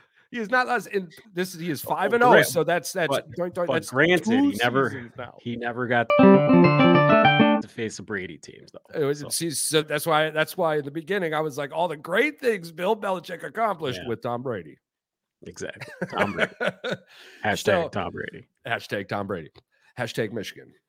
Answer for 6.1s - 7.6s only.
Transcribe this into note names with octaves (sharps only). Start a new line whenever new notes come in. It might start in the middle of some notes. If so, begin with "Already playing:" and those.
Already playing: D5
G3 C4
D3
F3 C4
D3 C5
F3 C4 D5
D3 D5
A3 D4 E5
D3 G5
A3 D4